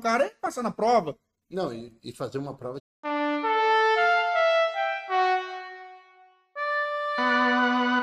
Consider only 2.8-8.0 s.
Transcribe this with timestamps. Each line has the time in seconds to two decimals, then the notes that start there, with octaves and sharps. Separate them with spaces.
3.04 D4
3.44 A4
3.97 F5
4.35 E5
4.75 G5
5.09 F#4
6.57 D5
7.18 B3 F#5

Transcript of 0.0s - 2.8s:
cara é passar na prova. Não, e, e fazer uma prova